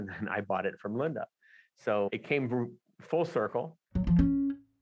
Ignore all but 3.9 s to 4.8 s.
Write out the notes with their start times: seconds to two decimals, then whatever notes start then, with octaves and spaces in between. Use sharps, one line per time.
3.95 F#3
4.07 F3
4.19 C#4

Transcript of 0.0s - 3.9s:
And then I bought it from Linda. So it came full circle.